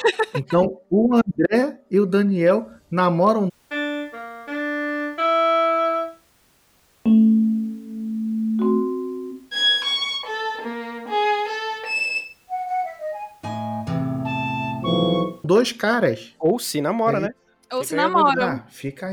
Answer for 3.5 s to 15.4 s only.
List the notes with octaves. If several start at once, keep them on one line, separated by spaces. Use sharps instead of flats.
D4
A#3
D4
E4
A3 C#4
C4 F#4
G#6
C#6
A4
A#3
G#4
A4
E7
F#5
F#5
E5
D#5
G#5
A2 D#5 G#5
E2 A2 C3
A5
B1 E3 F3 C#6